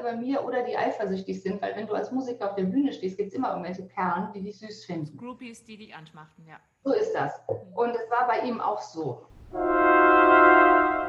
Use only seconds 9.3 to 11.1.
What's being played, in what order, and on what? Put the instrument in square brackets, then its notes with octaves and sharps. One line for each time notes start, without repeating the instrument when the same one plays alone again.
[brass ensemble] D#4 F4 F#4 C5 E5 F5